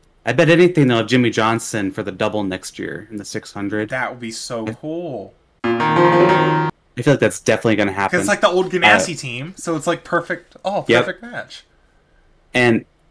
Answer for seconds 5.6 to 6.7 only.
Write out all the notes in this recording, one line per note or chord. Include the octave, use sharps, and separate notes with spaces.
A#2
D#3
F3
D#3
F3
F#3
D#3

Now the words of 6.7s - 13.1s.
I feel like that's definitely going to happen. It's like the old Ganassi team, so it's like perfect. Oh, Uh, Yep. perfect match. and